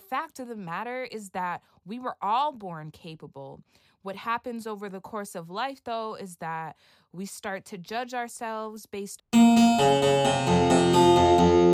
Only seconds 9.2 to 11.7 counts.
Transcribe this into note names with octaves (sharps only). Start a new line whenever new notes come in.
A#3
A#3
C#3
C#3
C3
F2
C3
F3
F2
F2